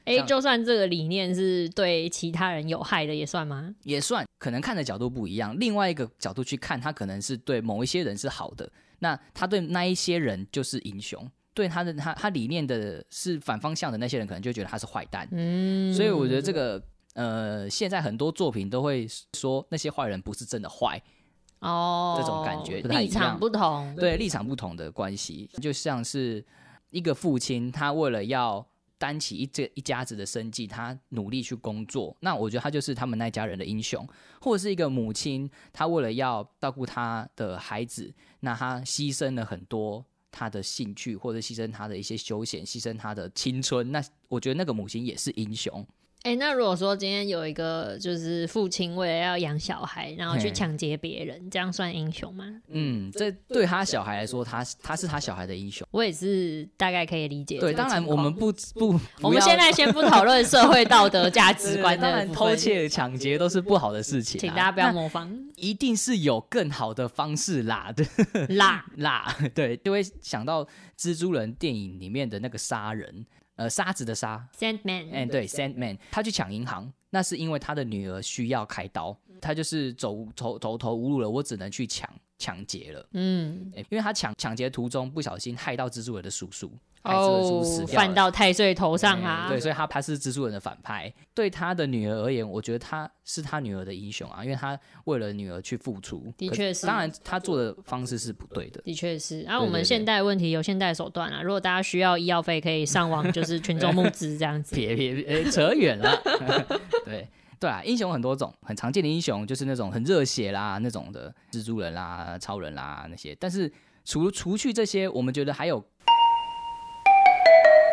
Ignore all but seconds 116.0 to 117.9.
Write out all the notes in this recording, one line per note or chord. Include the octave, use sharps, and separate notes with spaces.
A#5
G5
F#5
E5
D#5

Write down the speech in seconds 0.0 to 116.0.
哎、像就算这个理念是对其他人有害的，也算吗？也算，可能看的角度不一样。另外一个角度去看，他可能是对某一些人是好的，那他对那一些人就是英雄。对他的他他理念的是反方向的那些人，可能就觉得他是坏蛋。嗯，所以我觉得这个呃，现在很多作品都会说那些坏人不是真的坏，哦，这种感觉立场不同，对立场不同的关系，就像是一个父亲，他为了要担起一这一家子的生计，他努力去工作。那我觉得他就是他们那家人的英雄，或者是一个母亲，她为了要照顾她的孩子，那她牺牲了很多她的兴趣，或者牺牲她的一些休闲，牺牲她的青春。那我觉得那个母亲也是英雄。哎、那如果说今天有一个就是父亲为了要养小孩，然后去抢劫别人，这样算英雄吗？嗯，这对他小孩来说，他他是他小孩的英雄。我也是大概可以理解对，当然我们不 不，我们现在先不讨论社会道德价值观当然的，偷窃、抢劫都是不好的事情、啊，请大家不要模仿一定是有更好的方式啦，对啦。啦，对，就会想到蜘蛛人电影里面的那个杀人，呃，沙子的沙，Sandman，嗯、对，Sandman，他去抢银行，那是因为他的女儿需要开刀，他就是走走走投无路了，我只能去抢 抢劫了，嗯，哎因为他抢抢劫途中不小心害到蜘蛛人的叔叔，哦，掉犯到太岁头上啊！对，所以他他是蜘蛛人的反派。对他的女儿而言，我觉得他是他女儿的英雄啊，因为他为了女儿去付出。的确是当然他做的方式是不对的。的确是，然、后我们现代问题有现代手段啊。如果大家需要医药费，可以上网就是 群众募资这样子。别别别，呃扯远了。对对啊，英雄很多种，很常见的英雄就是那种很热血啦那种的蜘蛛人啦、超人啦那些。但是除除去这些，我们觉得还有